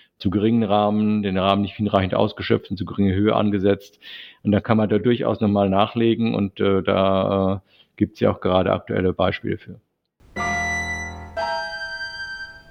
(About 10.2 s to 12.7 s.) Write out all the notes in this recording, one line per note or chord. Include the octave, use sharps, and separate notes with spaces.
E1 F5 D6 B6
E5 G#5 A#5 G6